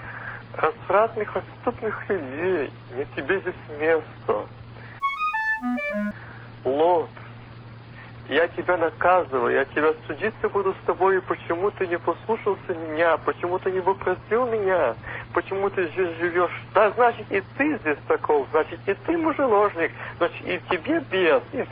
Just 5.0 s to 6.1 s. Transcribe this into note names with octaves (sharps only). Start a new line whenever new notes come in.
C#6
D#6
A5
B3
D5
G#3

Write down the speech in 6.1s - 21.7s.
Лот, я тебя наказываю, я тебя судиться буду с тобой, почему ты не послушался меня, почему ты не попросил меня, почему ты здесь живешь. Да, значит, и ты здесь таков, значит, и ты мужеложник, значит, и тебе бес, и